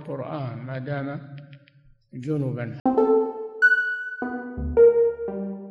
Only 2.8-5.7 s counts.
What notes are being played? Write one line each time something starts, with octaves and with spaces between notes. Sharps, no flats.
C4
A4
F#6
B3
D2
A#4
G3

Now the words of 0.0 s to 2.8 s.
القرآن ما دام جنبا